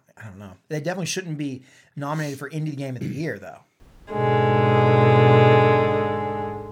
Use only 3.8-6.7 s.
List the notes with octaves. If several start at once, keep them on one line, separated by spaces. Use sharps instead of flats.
G#2 B2 D3 G#3